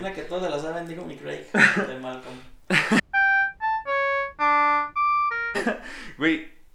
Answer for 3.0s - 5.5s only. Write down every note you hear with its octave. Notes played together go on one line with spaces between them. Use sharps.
G5
A5
C#5
D4
D6
A#4